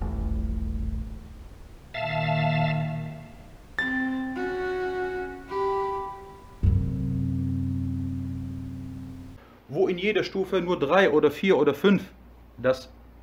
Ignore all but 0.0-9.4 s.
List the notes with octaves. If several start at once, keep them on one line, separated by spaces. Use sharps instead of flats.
D#1 A1 A2
A#2 D#3 E5 F5 A5
C4 A6
C#4 F#4
G4 B5
F#2 C3